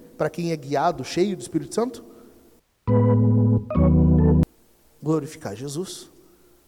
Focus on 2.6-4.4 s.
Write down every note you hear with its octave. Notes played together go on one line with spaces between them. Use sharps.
A2 G#3 B3 B4
D#5
D#2 D#3 F#3 B3 C#5
A4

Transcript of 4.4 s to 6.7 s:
Glorificar Jesus.